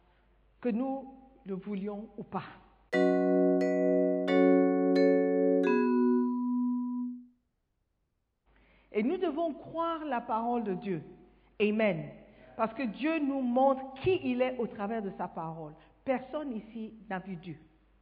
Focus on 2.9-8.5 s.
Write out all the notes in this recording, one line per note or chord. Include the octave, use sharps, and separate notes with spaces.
F#3 C#4 F#4 B4 D#5
B4 D#5
F#3 C#4 F#4 A4 C#5
A4 C#5
B3 F#4 G#4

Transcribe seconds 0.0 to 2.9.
que nous le voulions ou pas.